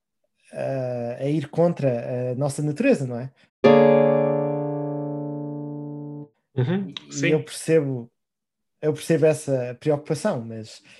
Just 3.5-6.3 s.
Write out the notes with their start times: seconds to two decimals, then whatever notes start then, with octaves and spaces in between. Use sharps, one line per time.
3.64 D3 A#3 G#4 C#5 D5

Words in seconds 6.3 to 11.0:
Uhum, E eu percebo, eu percebo essa preocupação, mas